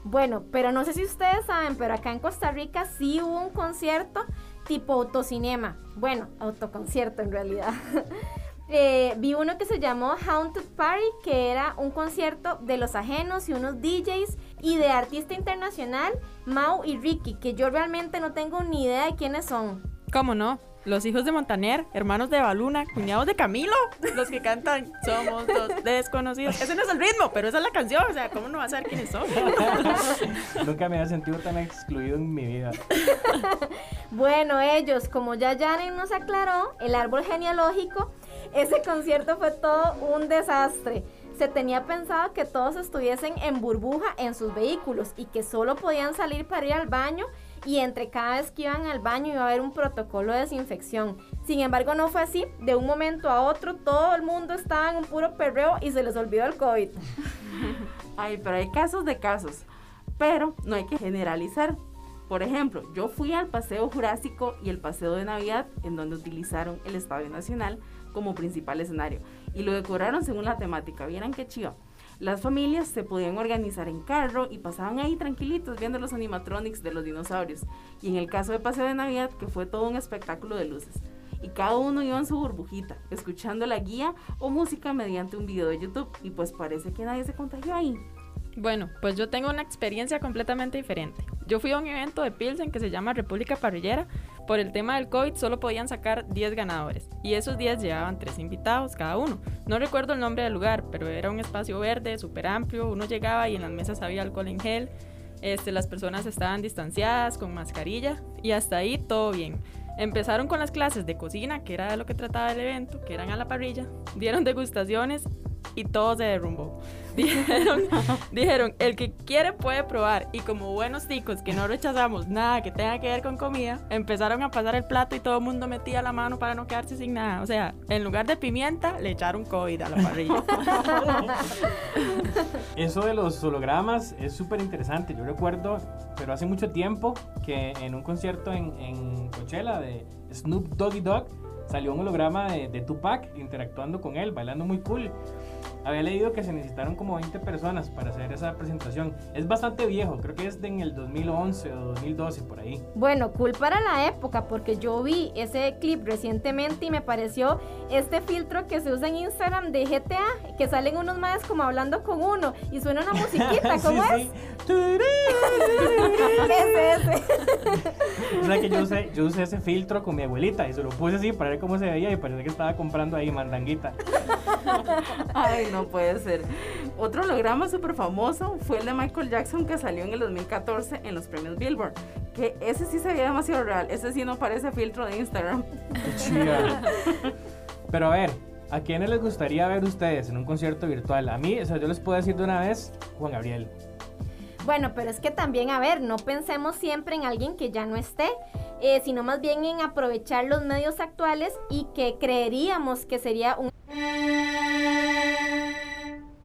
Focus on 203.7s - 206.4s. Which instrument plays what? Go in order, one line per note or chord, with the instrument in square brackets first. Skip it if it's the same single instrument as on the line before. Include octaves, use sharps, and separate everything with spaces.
[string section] D4 B6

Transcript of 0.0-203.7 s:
Bueno, pero no sé si ustedes saben, pero acá en Costa Rica sí hubo un concierto tipo autocinema. Bueno, autoconcierto en realidad. Eh, vi uno que se llamó Haunted Party, que era un concierto de los ajenos y unos DJs y de artista internacional, Mau y Ricky, que yo realmente no tengo ni idea de quiénes son. ¿Cómo no? Los hijos de Montaner, hermanos de Baluna, cuñados de Camilo, los que cantan Somos dos desconocidos. Ese no es el ritmo, pero esa es la canción, o sea, ¿cómo no vas a saber quiénes son? Nunca me había sentido tan excluido en mi vida. Bueno, ellos, como ya Janet nos aclaró, el árbol genealógico, ese concierto fue todo un desastre. Se tenía pensado que todos estuviesen en burbuja en sus vehículos y que solo podían salir para ir al baño y entre cada vez que iban al baño iba a haber un protocolo de desinfección. Sin embargo, no fue así. De un momento a otro todo el mundo estaba en un puro perreo y se les olvidó el COVID. Ay, pero hay casos de casos. Pero no hay que generalizar. Por ejemplo, yo fui al Paseo Jurásico y el Paseo de Navidad, en donde utilizaron el Estadio Nacional como principal escenario. Y lo decoraron según la temática. Vieran qué chido. Las familias se podían organizar en carro y pasaban ahí tranquilitos viendo los animatronics de los dinosaurios. Y en el caso de Paseo de Navidad, que fue todo un espectáculo de luces. Y cada uno iba en su burbujita, escuchando la guía o música mediante un video de YouTube. Y pues parece que nadie se contagió ahí. Bueno, pues yo tengo una experiencia completamente diferente. Yo fui a un evento de Pilsen que se llama República Parrillera. Por el tema del COVID solo podían sacar 10 ganadores y esos 10 llevaban 3 invitados cada uno. No recuerdo el nombre del lugar, pero era un espacio verde, súper amplio. Uno llegaba y en las mesas había alcohol en gel. Este, las personas estaban distanciadas, con mascarilla y hasta ahí todo bien. Empezaron con las clases de cocina, que era de lo que trataba el evento, que eran a la parrilla. Dieron degustaciones y todo se derrumbó. Dijeron, dijeron, el que quiere puede probar. Y como buenos ticos que no rechazamos nada que tenga que ver con comida, empezaron a pasar el plato y todo el mundo metía la mano para no quedarse sin nada. O sea, en lugar de pimienta, le echaron COVID a la parrilla. Eso de los hologramas es súper interesante. Yo recuerdo, pero hace mucho tiempo, que en un concierto en, en Coachella de Snoop Doggy Dogg salió un holograma de, de Tupac interactuando con él, bailando muy cool. Había leído que se necesitaron como 20 personas para hacer esa presentación. Es bastante viejo, creo que es de en el 2011 o 2012 por ahí. Bueno, cool para la época, porque yo vi ese clip recientemente y me pareció este filtro que se usa en Instagram de GTA, que salen unos más como hablando con uno y suena una musiquita, ¿cómo Sí, es? sí. Ese, ese. O sea que yo usé, yo usé ese filtro con mi abuelita y se lo puse así para ver cómo se veía y parecía que estaba comprando ahí mandanguita. Ay, no puede ser. Otro holograma súper famoso fue el de Michael Jackson que salió en el 2014 en los premios Billboard. Que ese sí se veía demasiado real. Ese sí no parece filtro de Instagram. Pero a ver, ¿a quiénes les gustaría ver ustedes en un concierto virtual? A mí, o sea, yo les puedo decir de una vez, Juan Gabriel. Bueno, pero es que también, a ver, no pensemos siempre en alguien que ya no esté, eh, sino más bien en aprovechar los medios actuales y que creeríamos que sería un